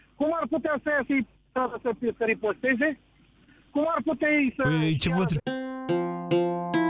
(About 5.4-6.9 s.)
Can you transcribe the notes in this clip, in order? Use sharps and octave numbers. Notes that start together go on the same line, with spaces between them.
C4
F3
F3
E4